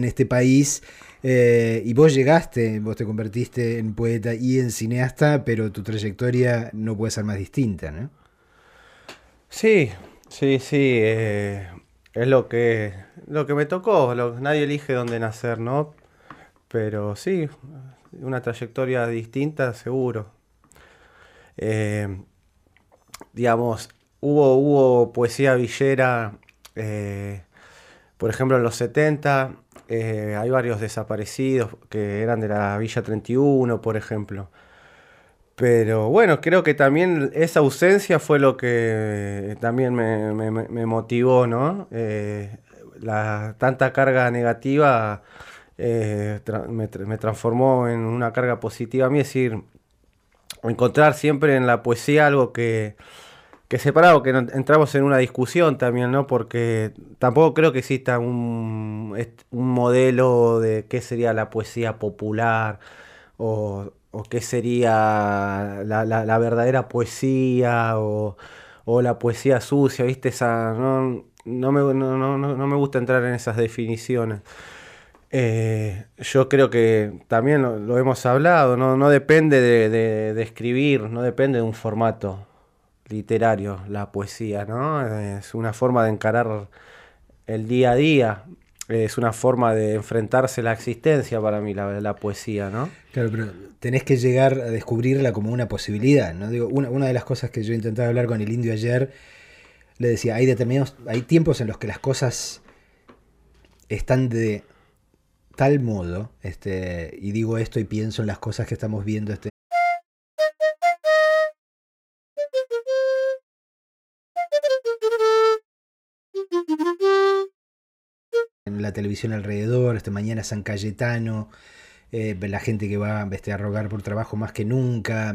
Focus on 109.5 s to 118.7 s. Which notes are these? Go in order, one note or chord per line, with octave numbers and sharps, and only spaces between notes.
F5
D#5
D#5
F5
D#5
D5
C5
A#4
C5
F5
D5
D5
C5
A#4
A4
A#4
A4
G4
F4
D#4
D#4
F4
G4
A#4